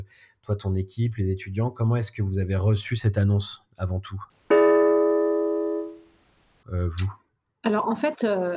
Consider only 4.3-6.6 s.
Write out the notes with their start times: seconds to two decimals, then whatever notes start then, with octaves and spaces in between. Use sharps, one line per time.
4.50 E4 G#4 D5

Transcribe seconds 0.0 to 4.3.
toi, ton équipe, les étudiants, comment est-ce que vous avez reçu cette annonce avant tout,